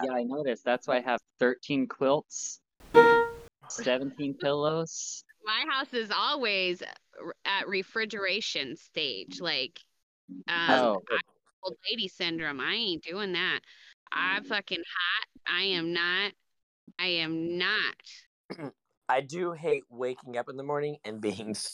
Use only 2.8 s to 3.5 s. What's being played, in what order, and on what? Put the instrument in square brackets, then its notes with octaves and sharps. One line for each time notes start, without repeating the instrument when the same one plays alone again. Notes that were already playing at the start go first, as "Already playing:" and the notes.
[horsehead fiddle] A#4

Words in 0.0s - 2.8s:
yeah, I noticed. That's why I have 13 quilts,